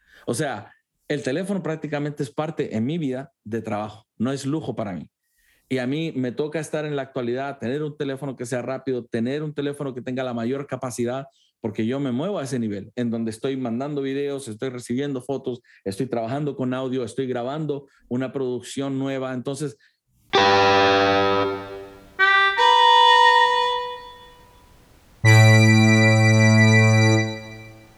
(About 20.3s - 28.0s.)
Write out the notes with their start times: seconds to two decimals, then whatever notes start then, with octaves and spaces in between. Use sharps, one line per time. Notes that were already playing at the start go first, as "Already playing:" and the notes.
20.35 G4 B4
22.19 G4
22.58 B4 A#5
25.24 A2 B6 D7